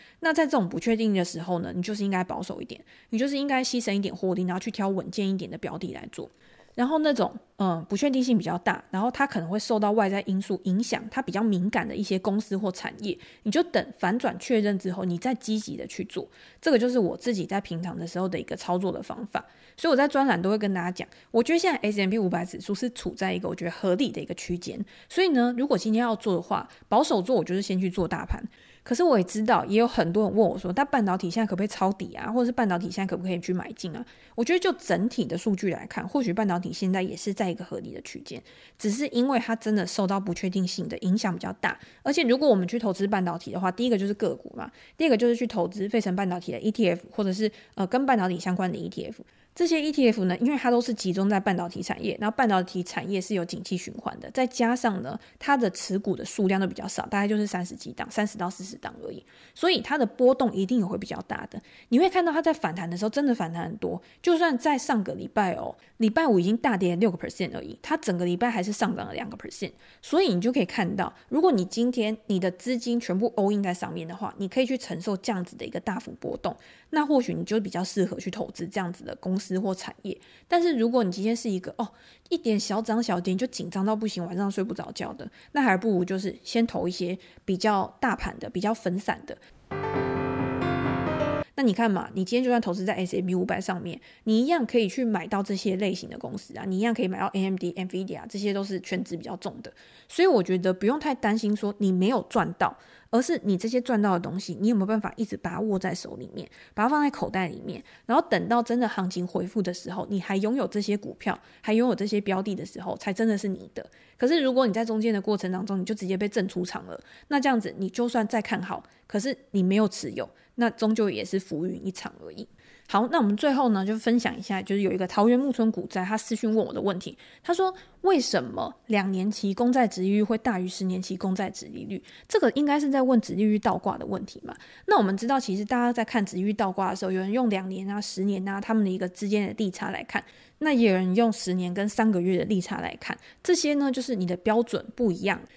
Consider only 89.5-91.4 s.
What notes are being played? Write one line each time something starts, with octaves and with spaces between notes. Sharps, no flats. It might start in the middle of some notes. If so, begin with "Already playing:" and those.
G1 G4
A4
F2 C3 G4
G1
F2 C3
G1 F4
F2 C3
G1 D#4
D4